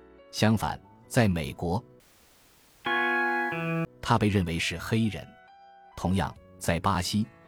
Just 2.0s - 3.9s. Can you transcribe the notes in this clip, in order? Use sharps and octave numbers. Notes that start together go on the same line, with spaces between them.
B3 F4 G#5 C#6
E3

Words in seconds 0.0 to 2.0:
相反，在美国，